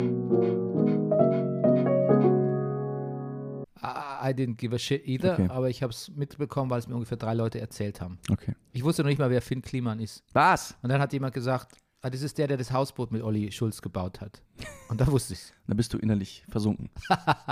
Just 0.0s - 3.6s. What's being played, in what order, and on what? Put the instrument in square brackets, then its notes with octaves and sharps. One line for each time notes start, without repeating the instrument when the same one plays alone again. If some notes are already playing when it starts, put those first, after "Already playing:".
Already playing: [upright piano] B2 F#3 A#3
A#2 F#3 A#3
D#3 G#3 B3
D#5
C#3 F#3 A#3 E5
C#3 F#3 B3 D#5
C#5
C#3 G#3 B3 G#4
F#4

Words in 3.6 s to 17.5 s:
I I didn't give a shit either, Okay. aber ich habe es mitbekommen, weil es mir ungefähr drei Leute erzählt haben. Okay. Ich wusste noch nicht mal, wer Finn Kliman ist. Was? Und dann hat jemand gesagt, ah, das ist der, der das Hausboot mit Olli Schulz gebaut hat. Und da wusste ich es. Da bist du innerlich versunken.